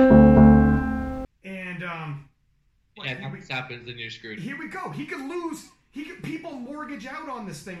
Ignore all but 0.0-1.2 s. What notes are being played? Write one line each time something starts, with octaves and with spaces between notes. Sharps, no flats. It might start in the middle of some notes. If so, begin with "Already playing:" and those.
Already playing: C4
D2
D2